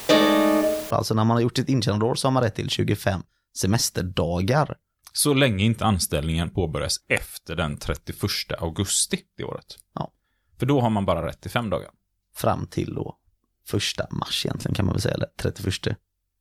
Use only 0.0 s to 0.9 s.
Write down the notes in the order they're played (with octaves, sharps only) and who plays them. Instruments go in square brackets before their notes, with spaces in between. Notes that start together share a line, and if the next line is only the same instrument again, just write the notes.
[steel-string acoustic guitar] G#3 A3 D#4 D5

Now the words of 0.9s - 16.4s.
Alltså när man har gjort sitt intjänandeår så har man rätt till 25 semesterdagar. Så länge inte anställningen påbörjas efter den 31 augusti det året. Ja. För då har man bara rätt till fem dagar. Fram till då första mars egentligen kan man väl säga, eller 31